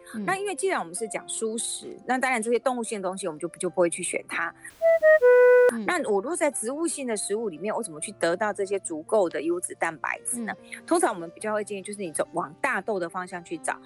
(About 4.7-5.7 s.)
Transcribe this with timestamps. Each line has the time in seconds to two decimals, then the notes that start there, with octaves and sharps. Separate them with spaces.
4.82 E5
5.02 D#5
5.22 B4